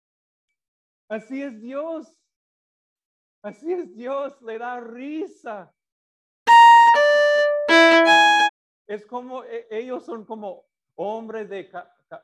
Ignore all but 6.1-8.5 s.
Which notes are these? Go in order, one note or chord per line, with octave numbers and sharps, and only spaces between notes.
A#5
D5
E4
G#5